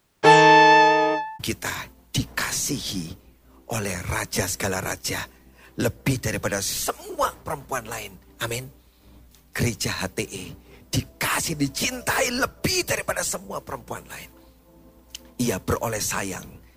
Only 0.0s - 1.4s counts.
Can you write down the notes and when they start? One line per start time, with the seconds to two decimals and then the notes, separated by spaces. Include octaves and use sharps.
0.24 D#3 A4 A5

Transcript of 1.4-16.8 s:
kita dikasihi oleh raja segala raja. Lebih daripada semua perempuan lain. Amin. Gereja HTE dikasih dicintai lebih daripada semua perempuan lain. Ia beroleh sayang